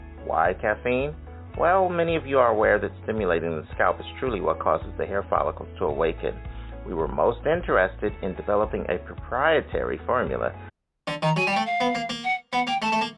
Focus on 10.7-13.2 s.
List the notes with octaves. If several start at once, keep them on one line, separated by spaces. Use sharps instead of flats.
D3
D#3 A#5
F#3 G#5
G3
A3 G5
F5
B3
A#3
A#3
F#5
B3 F#5
A#3 G5
A3 A5
A3
A#3